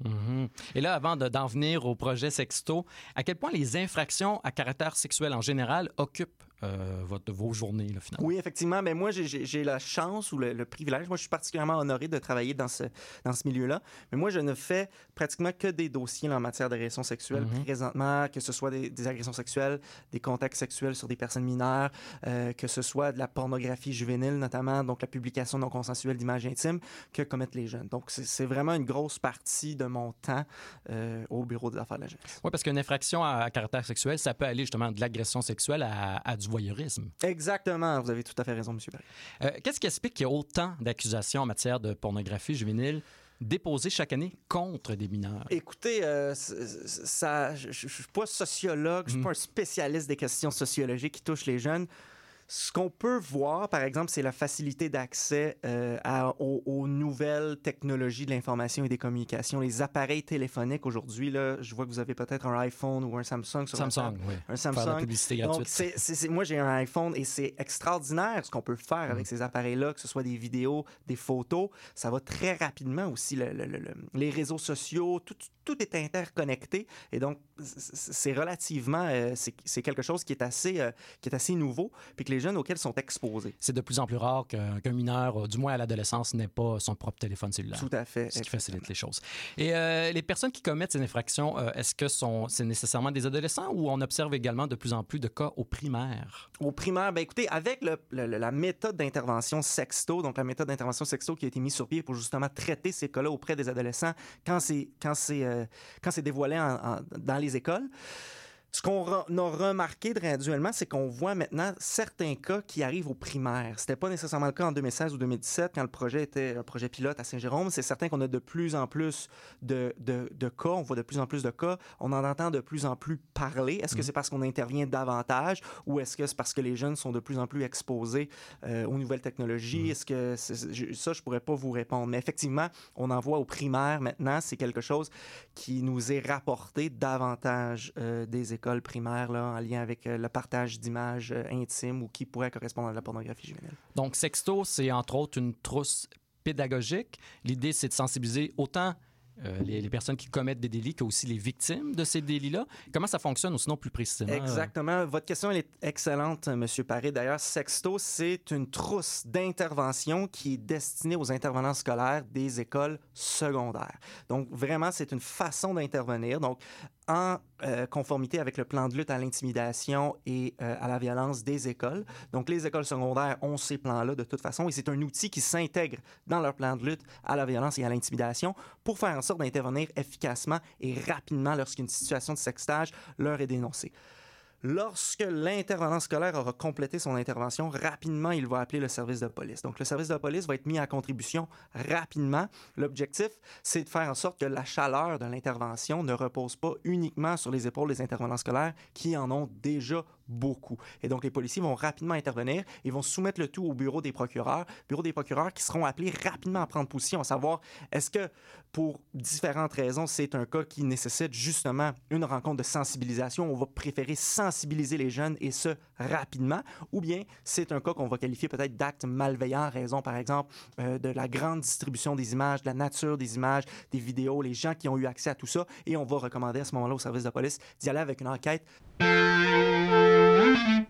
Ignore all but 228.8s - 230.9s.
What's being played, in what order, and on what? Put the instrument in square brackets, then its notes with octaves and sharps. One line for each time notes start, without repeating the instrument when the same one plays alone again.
[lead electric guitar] F3 [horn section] A4
[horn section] A#4
A4
[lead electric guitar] C4
A#3
A3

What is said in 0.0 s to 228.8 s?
Mhm. Et là, avant de- d'en venir au projet Sexto, à quel point les infractions à caractère sexuel en général occupent euh, votre, vos journées, là, finalement? Oui, effectivement. Mais moi, j'ai- la chance ou le, le privilège. Moi, je suis particulièrement honoré de travailler dans ce, dans ce milieu-là. Mais moi, je ne fais pratiquement que des dossiers en matière d'agression sexuelle Mhm. présentement, que ce soit des, des agressions sexuelles, des contacts sexuels sur des personnes mineures, euh, que ce soit de la pornographie juvénile, notamment, donc la publication non consensuelle d'images intimes que commettent les jeunes. Donc, c'est vraiment une grosse partie de mon temps euh, au Bureau des affaires de la jeunesse. Oui, parce qu'une infraction à, à caractère sexuel, ça peut aller justement de l'agression sexuelle à, à du voyeurisme. Exactement. Vous avez tout à fait raison, M. Barry. Euh, Qu'est-ce qui explique qu'il y a autant d'accusations en matière de pornographie juvénile déposées chaque année contre des mineurs? Écoutez, euh, ça, je ne suis pas sociologue, je suis Mhm. pas un spécialiste des questions sociologiques qui touchent les jeunes. Ce qu'on peut voir, par exemple, c'est la facilité d'accès euh, aux, aux nouvelles technologies de l'information et des communications. Les appareils téléphoniques aujourd'hui, là, je vois que vous avez peut-être un iPhone ou un Samsung sur Samsung, oui. Un Faire de la Samsung. publicité Donc, gratuite. c'est- moi, j'ai un iPhone et c'est extraordinaire ce qu'on peut faire Mm. avec ces appareils-là, que ce soit des vidéos, des photos. Ça va très rapidement aussi. le- le- le- le- les réseaux sociaux, tout, tout est interconnecté. Et donc, c'est relativement... euh, c'est, c'est quelque chose qui est, assez, euh, qui est assez nouveau, puis que les jeunes auxquels sont exposés. C'est de plus en plus rare qu'un mineur, euh, du moins à l'adolescence, n'ait pas son propre téléphone cellulaire. Tout à fait. Ce qui facilite les choses. Et euh, les personnes qui commettent ces infractions, euh, est-ce que c'est nécessairement des adolescents ou on observe également de plus en plus de cas au primaire? Au primaire, ben écoutez, avec le- le- le- la méthode d'intervention sexto, donc la méthode d'intervention sexto qui a été mise sur pied pour justement traiter ces cas-là auprès des adolescents quand c'est quand c'est euh, quand c'est dévoilé en- en- dans les écoles. Ce qu'on a remarqué graduellement, c'est qu'on voit maintenant certains cas qui arrivent au primaire. C'était pas nécessairement le cas en 2016 ou 2017 quand le projet était un projet pilote à Saint-Jérôme. C'est certain qu'on a de plus en plus de, de- de cas, on voit de plus en plus de cas, on en entend de plus en plus parler. Est-ce que c'est parce qu'on intervient davantage ou est-ce que c'est parce que les jeunes sont de plus en plus exposés euh, aux nouvelles technologies? Est-ce que je- ça, je pourrais pas vous répondre. Mais effectivement, on en voit au primaire maintenant. C'est quelque chose qui nous est rapporté davantage euh, des écoles primaires là, en lien avec euh, le partage d'images euh, intimes ou qui pourraient correspondre à la pornographie juvénile. Donc, Sexto, c'est entre autres une trousse pédagogique. L'idée, c'est de sensibiliser autant euh, les, les personnes qui commettent des délits que aussi les victimes de ces délits-là. Comment ça fonctionne, ou sinon plus précisément? euh, Exactement. Votre question elle est excellente, Monsieur Paré. D'ailleurs, Sexto, c'est une trousse d'intervention qui est destinée aux intervenants scolaires des écoles secondaires. Donc, vraiment, c'est une façon d'intervenir. Donc, en euh, conformité avec le plan de lutte à l'intimidation et euh, à la violence des écoles. Donc, les écoles secondaires ont ces plans-là de toute façon et c'est un outil qui s'intègre dans leur plan de lutte à la violence et à l'intimidation pour faire en sorte d'intervenir efficacement et rapidement lorsqu'une situation de sextage leur est dénoncée. Lorsque l'intervenant scolaire aura complété son intervention, rapidement, il va appeler le service de police. Donc, le service de police va être mis à contribution rapidement. L'objectif, c'est de faire en sorte que la chaleur de l'intervention ne repose pas uniquement sur les épaules des intervenants scolaires qui en ont déjà beaucoup. Et donc, les policiers vont rapidement intervenir. Et vont soumettre le tout au bureau des procureurs, bureau des procureurs qui seront appelés rapidement à prendre position, à savoir est-ce que pour différentes raisons, c'est un cas qui nécessite justement une rencontre de sensibilisation, on va préférer sensibiliser les jeunes et ce rapidement, ou bien c'est un cas qu'on va qualifier peut-être d'acte malveillant raison, par exemple, euh, de la grande distribution des images, de la nature des images, des vidéos, les gens qui ont eu accès à tout ça, et on va recommander à ce moment-là au service de police d'y aller avec une enquête